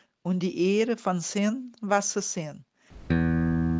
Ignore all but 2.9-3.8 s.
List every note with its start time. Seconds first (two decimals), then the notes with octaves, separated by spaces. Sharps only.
3.10 E2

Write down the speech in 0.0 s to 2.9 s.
und die Ehre von Sinn, was sie sind.